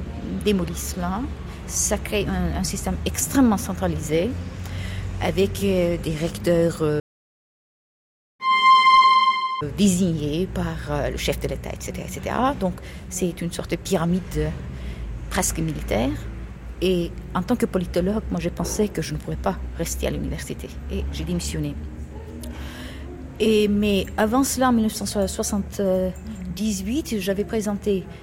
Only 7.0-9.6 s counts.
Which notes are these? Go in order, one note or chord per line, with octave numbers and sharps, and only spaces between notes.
C6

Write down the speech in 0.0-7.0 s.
démolit cela. Ça crée un, système extrêmement centralisé avec des recteurs